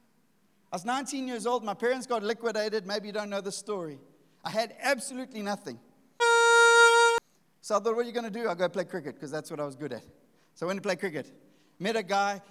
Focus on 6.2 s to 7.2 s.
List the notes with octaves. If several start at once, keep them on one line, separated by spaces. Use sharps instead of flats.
A#4